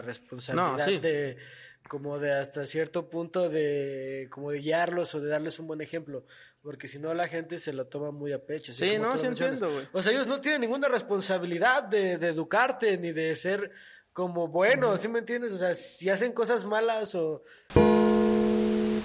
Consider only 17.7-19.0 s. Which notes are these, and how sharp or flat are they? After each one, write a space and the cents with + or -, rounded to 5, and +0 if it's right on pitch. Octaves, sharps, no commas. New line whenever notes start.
A3 -40 F4 +20 A#4 +45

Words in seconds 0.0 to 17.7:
responsabilidad No, sí. de, como de hasta cierto punto de, como de guiarlos o de darles un buen ejemplo, porque si no la gente se lo toma muy a pecho. Sí, no, sí mencionas. entiendo, güey. O sea, ellos no tienen ninguna responsabilidad de, de educarte ni de ser como buenos, ¿sí me entiendes? O sea, si hacen cosas malas o,